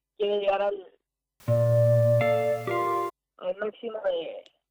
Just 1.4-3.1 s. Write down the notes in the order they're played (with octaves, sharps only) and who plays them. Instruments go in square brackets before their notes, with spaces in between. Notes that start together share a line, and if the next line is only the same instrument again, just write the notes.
[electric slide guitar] A#2 [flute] D5
[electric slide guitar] A4 F5
[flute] F4 [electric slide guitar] G4 A#4 F5